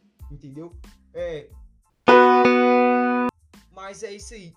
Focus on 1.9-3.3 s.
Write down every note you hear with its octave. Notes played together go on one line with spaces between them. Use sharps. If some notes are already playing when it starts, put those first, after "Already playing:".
B3 F#4 B4
B3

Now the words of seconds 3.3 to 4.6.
Mas é isso aí.